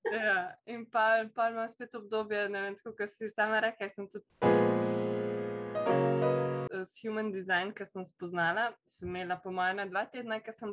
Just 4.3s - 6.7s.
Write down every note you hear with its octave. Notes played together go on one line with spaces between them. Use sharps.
A#2 F3 G#3 B3 G#4 B4
D#5
C#3 F#3 A#3 A#4 C#5
B4 D#5